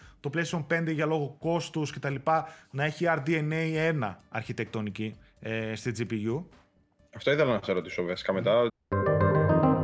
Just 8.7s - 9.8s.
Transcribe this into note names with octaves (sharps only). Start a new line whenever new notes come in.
G2 C5
D#3 D5
G2 C5
D#3 C5
F2 D#4
D#3 C4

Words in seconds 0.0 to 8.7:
το PlayStation 5 για λόγω κόστους και τα λοιπά να έχει RDNA 1 αρχιτεκτονική ε, στη GPU. Αυτό ήθελα να σε ρωτήσω βασικά μετά.